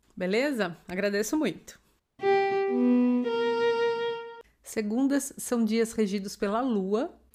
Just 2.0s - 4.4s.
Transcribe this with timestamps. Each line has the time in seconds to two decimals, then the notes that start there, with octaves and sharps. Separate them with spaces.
2.21 G4
2.71 B3
3.28 A#4